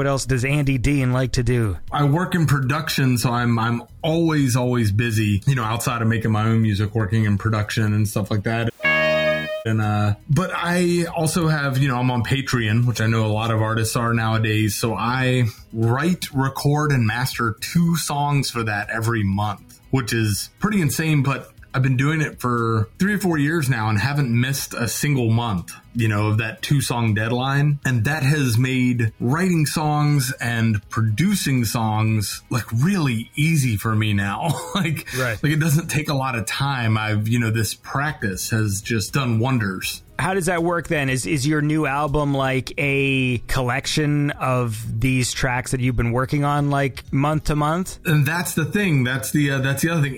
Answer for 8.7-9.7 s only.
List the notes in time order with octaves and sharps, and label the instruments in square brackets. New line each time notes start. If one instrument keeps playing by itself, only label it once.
[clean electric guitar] D#2 C#5 [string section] D#5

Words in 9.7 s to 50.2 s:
And uh, but I also have you know I'm on Patreon, which I know a lot of artists are nowadays. So I write, record, and master two songs for that every month, which is pretty insane. But I've been doing it for three or four years now and haven't missed a single month, you know, of that two song deadline. And that has made writing songs and producing songs like really easy for me now. like, Right. like it doesn't take a lot of time. I've, you know, this practice has just done wonders. How does that work then? Is is your new album like a collection of these tracks that you've been working on like month to month? And that's the thing. That's the, uh, that's the other thing.